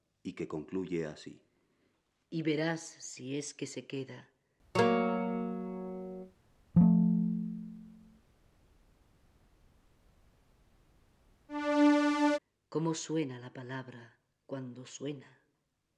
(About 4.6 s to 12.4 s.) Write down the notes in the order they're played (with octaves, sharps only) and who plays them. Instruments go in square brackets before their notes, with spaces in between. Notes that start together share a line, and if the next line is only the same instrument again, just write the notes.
[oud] F#3 A#3
[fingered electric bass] F3 A3
[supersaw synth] D4